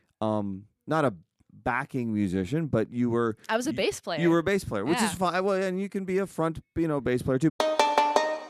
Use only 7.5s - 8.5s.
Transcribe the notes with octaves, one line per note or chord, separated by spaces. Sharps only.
D#4
D4
D4
D#4